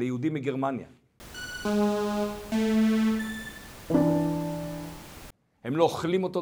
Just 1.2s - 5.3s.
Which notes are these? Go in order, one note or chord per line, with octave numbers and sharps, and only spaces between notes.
F#6
G#3
A3
A6
E3 D4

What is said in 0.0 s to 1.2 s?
ליהודי מגרמניה?